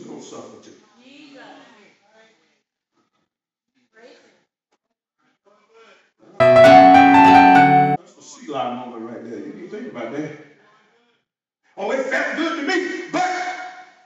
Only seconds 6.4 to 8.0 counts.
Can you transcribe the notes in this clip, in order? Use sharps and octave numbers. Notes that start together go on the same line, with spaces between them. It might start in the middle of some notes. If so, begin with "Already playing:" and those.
Already playing: B2 E5
E5
F#3 C#4 F#4 A4 F#5
B2 G5
A5
F#3 C#4 F#4 A4
G5
D3 F#5